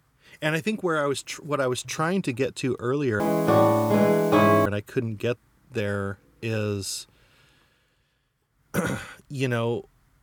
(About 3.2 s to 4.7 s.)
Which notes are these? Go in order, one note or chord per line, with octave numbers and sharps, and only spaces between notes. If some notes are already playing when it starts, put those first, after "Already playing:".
Already playing: E3 G#3 C#4 E4
A2 D4 F#4
E3 G#3
G#2 C#4 E4